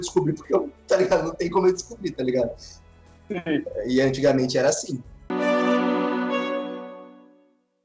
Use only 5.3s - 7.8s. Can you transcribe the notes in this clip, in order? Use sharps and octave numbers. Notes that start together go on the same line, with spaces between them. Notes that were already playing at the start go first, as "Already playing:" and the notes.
Already playing: F#3 B3 D4
D5
C#5